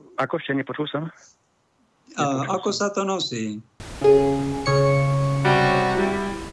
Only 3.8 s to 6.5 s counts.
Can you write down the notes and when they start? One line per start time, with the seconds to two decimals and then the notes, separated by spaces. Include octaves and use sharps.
4.01 C#3 G#4
4.66 C#3 C#5 C#7
5.45 C3 G3 F#4
5.97 G3 E4